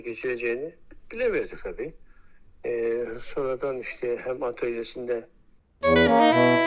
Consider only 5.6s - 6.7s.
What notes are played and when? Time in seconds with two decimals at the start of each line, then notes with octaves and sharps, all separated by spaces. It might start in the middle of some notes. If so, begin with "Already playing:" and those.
5.83 E2 C#5
5.96 B4
6.07 A#3 C#4
6.20 D#4
6.32 B2 E4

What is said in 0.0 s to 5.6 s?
geçireceğini bilemiyorduk tabii. Ee, sonradan işte hem atölyesinde